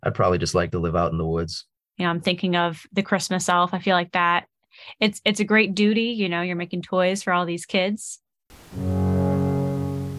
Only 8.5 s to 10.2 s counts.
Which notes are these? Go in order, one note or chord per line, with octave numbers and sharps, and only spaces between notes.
F#2 C#3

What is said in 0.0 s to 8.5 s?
I'd probably just like to live out in the woods. You know, I'm thinking of the Christmas elf. I feel like that it's it's a great duty, you know, you're making toys for all these kids,